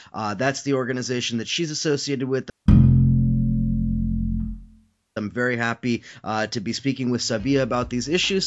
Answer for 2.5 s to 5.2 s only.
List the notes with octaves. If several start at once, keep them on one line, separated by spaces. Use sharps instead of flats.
F1 F#3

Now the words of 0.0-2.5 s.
Uh, that's the organization that she's associated with.